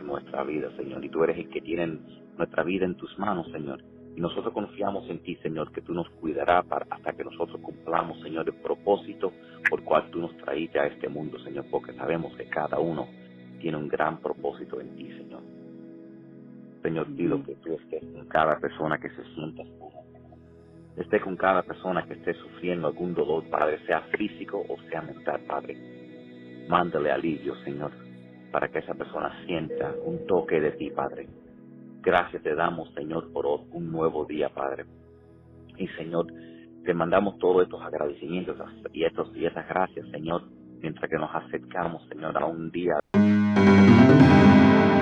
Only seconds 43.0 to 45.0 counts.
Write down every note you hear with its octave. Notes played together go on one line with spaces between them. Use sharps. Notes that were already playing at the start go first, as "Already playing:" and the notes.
G#2
G2
G2
G2
A#2
C3
D3
F2
G2
G#2